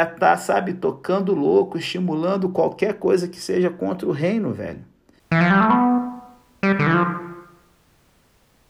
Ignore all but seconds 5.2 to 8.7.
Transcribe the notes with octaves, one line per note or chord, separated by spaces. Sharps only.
E3
F3
G3
A3
B3
G3
D3
E3
F3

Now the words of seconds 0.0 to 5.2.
a estar, tá, sabe, tocando louco, estimulando qualquer coisa que seja contra o reino, velho.